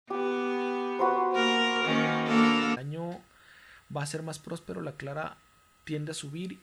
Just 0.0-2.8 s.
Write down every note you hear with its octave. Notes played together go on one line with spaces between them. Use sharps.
B3 G4
F#4 B4 C5
A#3 A#4
D#3 A#3 C#4
A#3 D4 A4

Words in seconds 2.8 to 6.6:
año va a ser más próspero, la clara tiende a subir